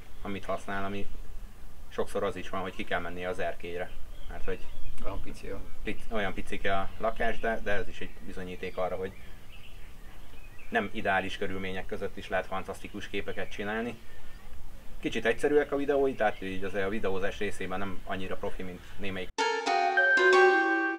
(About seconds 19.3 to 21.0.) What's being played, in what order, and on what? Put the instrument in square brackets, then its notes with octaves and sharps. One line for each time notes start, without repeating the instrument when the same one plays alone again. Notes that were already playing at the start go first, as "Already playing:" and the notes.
[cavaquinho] A4 A#4 G#5
[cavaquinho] F#4 G#4 G5 [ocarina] F5
[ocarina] C#5 [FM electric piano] G6
[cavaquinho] F4 B4 [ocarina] F#4
[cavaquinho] G4 C#5 C#6
[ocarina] E4